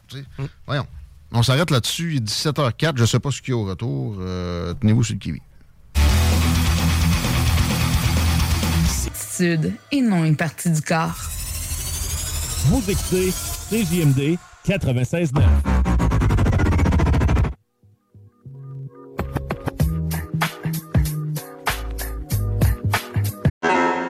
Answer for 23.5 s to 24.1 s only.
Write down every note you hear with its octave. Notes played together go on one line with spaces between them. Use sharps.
E2
F#3
F2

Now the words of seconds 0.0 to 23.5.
sais. Voyons. On s'arrête là-dessus. Il est 17h04. Je sais pas ce qu'il y a au retour. Euh, Tenez-vous sur le kiwi. Sud et non une partie du corps. Vous écoutez CJMD 96.9.